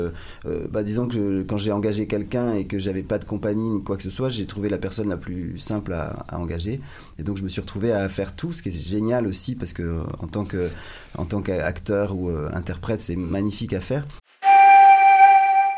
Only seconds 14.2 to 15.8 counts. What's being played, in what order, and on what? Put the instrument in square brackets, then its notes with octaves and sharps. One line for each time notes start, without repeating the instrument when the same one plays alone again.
[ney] G5